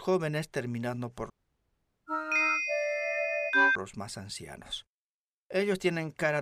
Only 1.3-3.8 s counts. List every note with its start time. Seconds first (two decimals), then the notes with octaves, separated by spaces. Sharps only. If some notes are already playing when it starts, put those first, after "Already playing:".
2.09 D#4 E6 F6
2.32 C7 D#7
2.68 D5 E5
3.53 C#4 G4 B5 G6